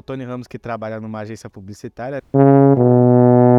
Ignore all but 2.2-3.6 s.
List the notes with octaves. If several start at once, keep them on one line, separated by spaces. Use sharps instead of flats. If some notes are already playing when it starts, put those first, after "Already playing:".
C#3
B2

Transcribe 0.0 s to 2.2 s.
Tony Ramos que trabalha numa agência publicitária,